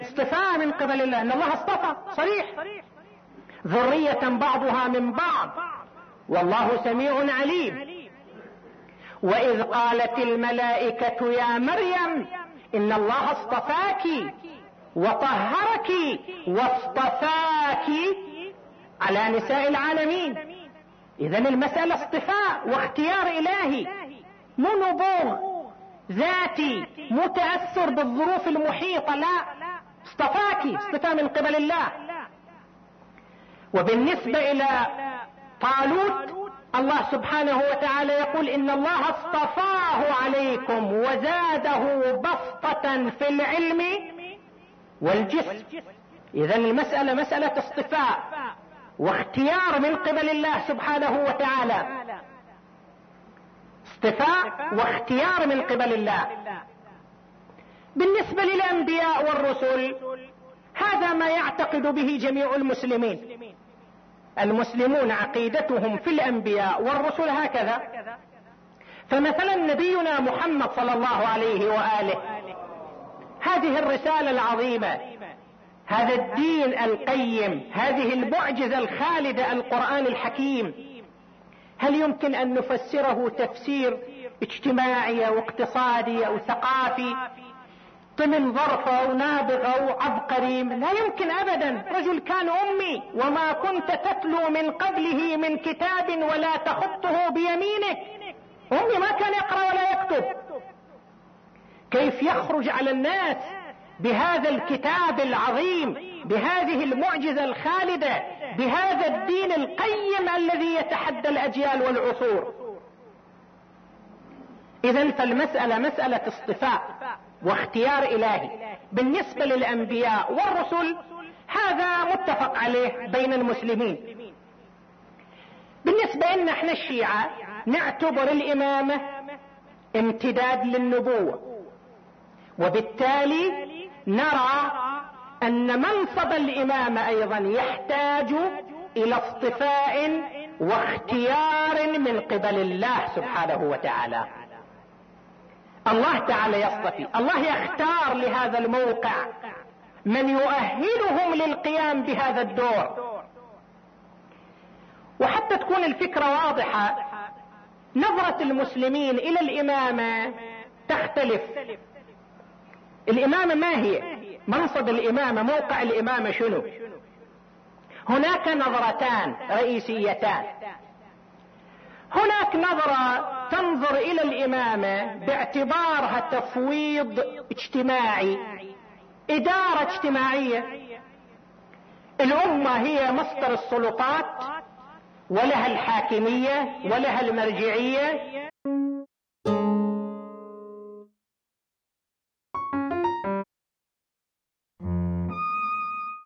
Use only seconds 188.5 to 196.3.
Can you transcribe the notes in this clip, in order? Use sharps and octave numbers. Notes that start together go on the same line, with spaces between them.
C#4
G#3 C#4 A4
C#6
C#4
F4
A#5
G3
F2
D#6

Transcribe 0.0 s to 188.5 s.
اصطفاء من قبل الله. إن الله اصطفى. صريح. ذرية بعضها من بعض. والله سميع عليم. وإذ قالت الملائكة يا مريم إن الله اصطفاك وطهرك واصطفاك على نساء العالمين. اذا المسألة اصطفاء واختيار إلهي مو نبوغ ذاتي مو تاثر بالظروف المحيطة لا. اصطفاك اصطفاء من قبل الله. وبالنسبة إلى طالوت الله سبحانه وتعالى يقول إن الله اصطفاه عليكم وزاده بسطة في العلم والجسم. اذا المسألة مسألة اصطفاء. واختيار من قبل الله سبحانه وتعالى. اصطفاء واختيار من قبل الله. بالنسبة للأنبياء والرسل هذا ما يعتقد به جميع المسلمين. المسلمون عقيدتهم في الأنبياء والرسل هكذا. فمثلا نبينا محمد صلى الله عليه وآله هذه الرسالة العظيمة هذا الدين القيم هذه المعجزة الخالدة القرآن الحكيم. هل يمكن أن نفسره تفسير اجتماعي أو اقتصادي أو ثقافي؟ ضمن ظرف أو نابغ أو عبقري؟ لا يمكن ابدا. رجل كان أمي وما كنت تتلو من قبله من كتاب ولا تخطه بيمينه. أمي ما كان يقرأ ولا يكتب. كيف يخرج على الناس بهذا الكتاب العظيم بهذه المعجزة الخالدة بهذا الدين القيم الذي يتحدى الأجيال والعصور. اذا فالمسألة مسألة اصطفاء واختيار إلهي. بالنسبة للأنبياء والرسل هذا متفق عليه بين المسلمين. بالنسبة لنا إحنا الشيعة نعتبر الإمامة امتداد للنبوة. وبالتالي نرى أن منصب الامامه أيضا يحتاج إلى اصطفاء واختيار من قبل الله سبحانه وتعالى. الله تعالى يصطفي. الله يختار لهذا الموقع من يؤهلهم للقيام بهذا الدور. وحتى تكون الفكرة واضحة نظرة المسلمين إلى الإمامة تختلف. الامامه ما هي؟ منصب الامامه موقع الامامه شنو؟ هناك نظرتان رئيسيتان. هناك نظرة تنظر إلى الامامة باعتبارها تفويض اجتماعي إدارة اجتماعية. الأمة هي مصدر السلطات ولها الحاكمية ولها المرجعية